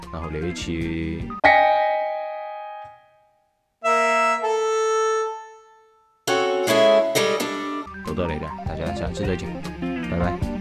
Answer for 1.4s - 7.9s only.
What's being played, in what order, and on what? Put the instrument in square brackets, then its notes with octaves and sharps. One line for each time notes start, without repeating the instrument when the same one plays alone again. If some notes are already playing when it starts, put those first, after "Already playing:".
[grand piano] D#5 G5 G#5 A#6 B6 C#7
[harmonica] A#3 E5
A4
[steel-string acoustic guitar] C4 C#4 F#4 A4
G#3 C#4 E4 G#4 A4
G3 G#3 A4 D#5
G3 D4 A4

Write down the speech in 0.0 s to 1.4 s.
然后那一期